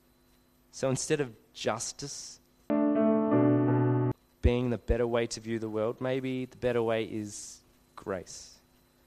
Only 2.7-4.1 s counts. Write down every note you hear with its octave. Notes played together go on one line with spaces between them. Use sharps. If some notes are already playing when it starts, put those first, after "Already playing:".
Already playing: A3 D4
A3
B2 D4
B2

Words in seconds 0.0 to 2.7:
So instead of justice